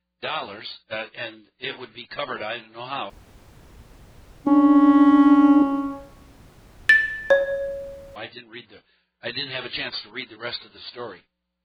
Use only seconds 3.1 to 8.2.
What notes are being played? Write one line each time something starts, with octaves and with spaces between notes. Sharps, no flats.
C#4 D4
A6
C#5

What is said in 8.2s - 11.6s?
I didn't read the. I didn't have a chance to read the rest of the story.